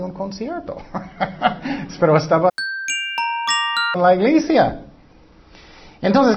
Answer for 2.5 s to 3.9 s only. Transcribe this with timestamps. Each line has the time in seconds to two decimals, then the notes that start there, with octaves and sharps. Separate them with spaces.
2.58 G6
2.88 D7 F7
3.18 A#5
3.48 D6 A#6 F7
3.77 F6